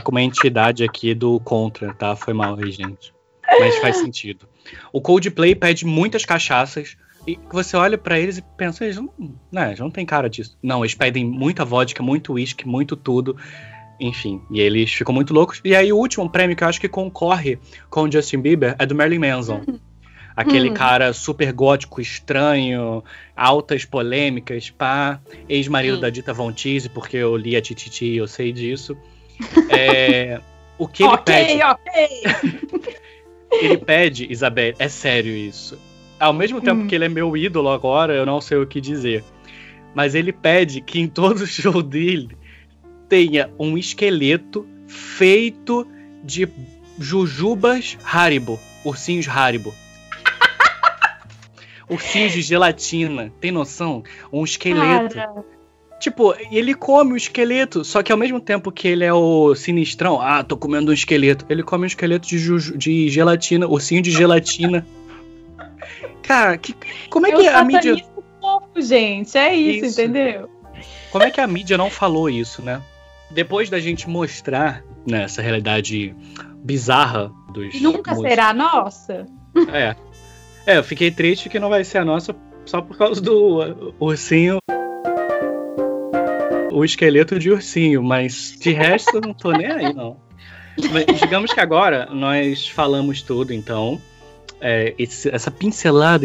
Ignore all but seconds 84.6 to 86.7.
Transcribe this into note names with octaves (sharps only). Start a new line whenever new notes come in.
F4 B4 G5
F4 B4 F5
D#5
D5
D4 G4 C5
D4 G4 C5
D4 F4 C5 F5
D#5
D5
D4 F4 C5 D#5